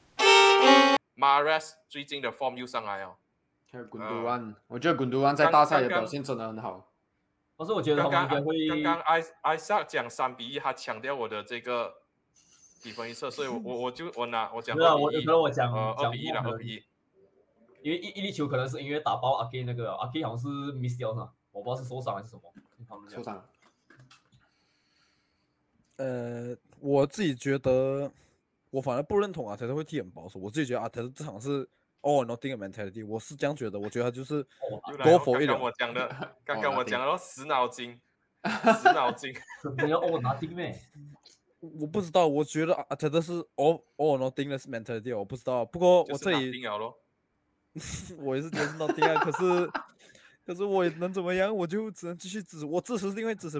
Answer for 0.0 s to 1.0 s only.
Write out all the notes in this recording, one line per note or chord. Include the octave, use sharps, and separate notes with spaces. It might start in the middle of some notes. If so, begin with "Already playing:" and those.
G4 A4 A#4
C4 C#4